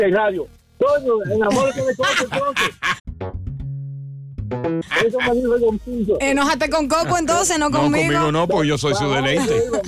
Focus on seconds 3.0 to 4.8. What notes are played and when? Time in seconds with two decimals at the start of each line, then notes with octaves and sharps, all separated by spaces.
3.07 E2
3.21 F#2
3.34 F#2
3.47 C#3
3.60 C#3
4.38 G#2
4.51 B2
4.64 E3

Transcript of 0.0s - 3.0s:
el radio. Todo, enamórate de coco entonces.